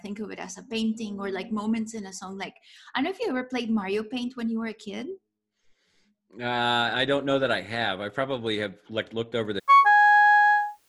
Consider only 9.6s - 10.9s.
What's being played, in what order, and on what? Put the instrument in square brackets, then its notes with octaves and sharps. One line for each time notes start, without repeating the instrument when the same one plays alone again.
[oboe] C#6
G#5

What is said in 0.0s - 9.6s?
think of it as a painting or like moments in a song. Like I don't know if you ever played Mario Paint when you were a kid. Uh, i don't know that i have i probably have like looked over the